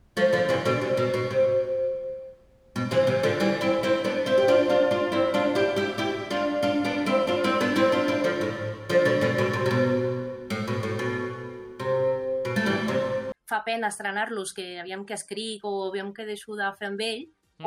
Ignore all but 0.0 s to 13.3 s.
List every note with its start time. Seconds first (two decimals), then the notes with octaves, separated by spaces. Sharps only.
0.17 F3 A3
0.33 D3 F3
0.49 C3 E3
0.65 B2 D3
0.81 C3
0.97 B2
1.14 B2
1.31 C3
2.76 B2
2.91 C3 E3
3.07 C3 E3
3.23 D3 F3
3.40 E3 G3
3.61 C4 E4
3.83 C4 E4
4.04 B3 D4
4.26 C4 E4
4.38 G4
4.48 D4 F4
4.69 D4 F4
4.91 D4 F4
5.12 C4 E4
5.34 D4 F4
5.55 E4 G4
5.76 E4 G4
5.98 E4 G4
6.30 D4 F4
6.63 D4 F4
6.85 B3 D4
7.06 C4 E4
7.27 D4 F4
7.44 C4 E4
7.61 B3 D4
7.76 C4 E4
7.92 D4 F4
8.08 C4 E4
8.24 D3 F3
8.41 A2
8.89 D3 F3
9.05 B2 D3
9.21 B2 D3
9.38 B2 D3
9.53 C3
9.66 C3
9.71 B2
10.50 A2
10.68 B2
10.83 A2
10.99 B2
11.80 C3
12.45 B2
12.56 A3
12.66 E3 G3
12.88 C3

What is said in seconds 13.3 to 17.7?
fa pena estrenar-los, que aviam que escric o aviam que deixo de fer amb ell, mm.